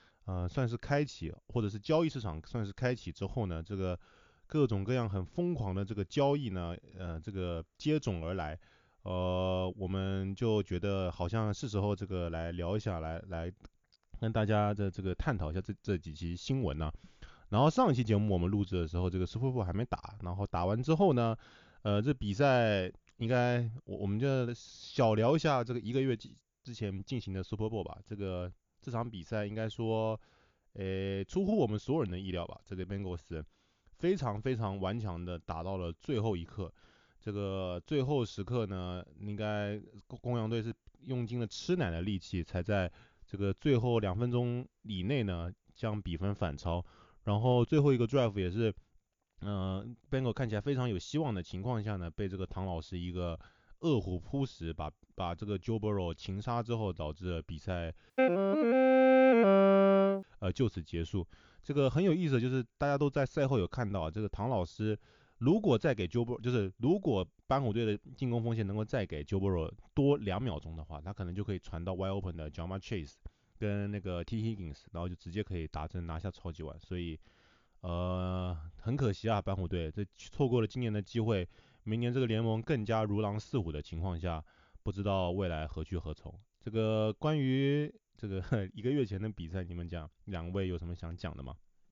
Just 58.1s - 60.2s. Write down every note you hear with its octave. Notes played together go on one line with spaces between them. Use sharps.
C4
F3
G3
D#4
A#3
C4
A#3
G3